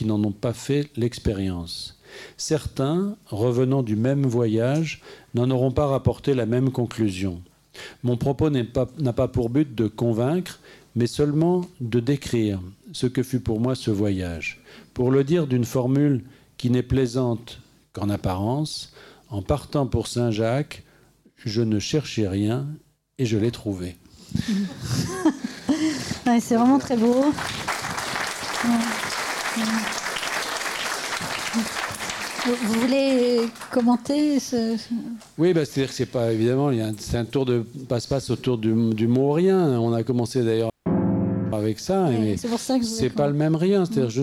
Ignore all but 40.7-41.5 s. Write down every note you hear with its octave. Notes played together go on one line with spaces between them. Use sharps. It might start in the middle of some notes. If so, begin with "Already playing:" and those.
F#2 A2 C3 F3 G3 F#4